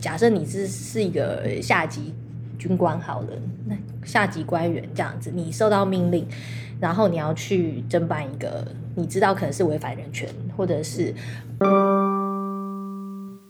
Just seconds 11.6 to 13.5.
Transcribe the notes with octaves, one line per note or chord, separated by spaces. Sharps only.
G3 D6